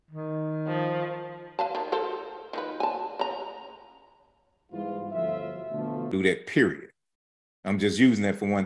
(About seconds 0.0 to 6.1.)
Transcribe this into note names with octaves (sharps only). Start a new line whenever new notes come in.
D#3
F3
B4 F5 A5
D#3
A4 A#4 C5
D#3 F3 B4
G#5 A5
C#3 A#5
G#2 E3 G3 B3 E4 F4
G1 D2 F3 F4 E5
B2 D3 E3 F3 A3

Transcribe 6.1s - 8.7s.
do that, period. I'm just using that for one